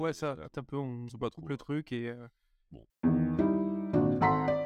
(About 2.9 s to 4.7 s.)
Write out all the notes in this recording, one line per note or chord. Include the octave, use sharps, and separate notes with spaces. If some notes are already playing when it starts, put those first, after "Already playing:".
E2 D#3
G3 D#4 E4
G#1 A#2 D4 F#4
G#1 A4 F#5 A#5 C6 B6
D5